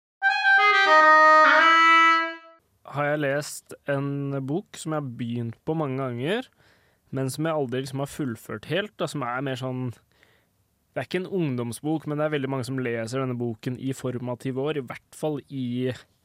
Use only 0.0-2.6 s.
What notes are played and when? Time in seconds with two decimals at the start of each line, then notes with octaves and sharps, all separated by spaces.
0.23 G5
0.29 G#5
0.43 G5
0.58 G#4
0.73 G4
0.86 D#4
1.02 D#4
1.45 C#4
1.52 D#4
1.60 E4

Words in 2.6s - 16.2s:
har jeg lest en bok som jeg har begynt på mange ganger, men som jeg aldri liksom har fullført helt. Da, som er mer sånn Det er ikke en ungdomsbok, men det er veldig mange som leser denne boken i formative år, i hvert fall i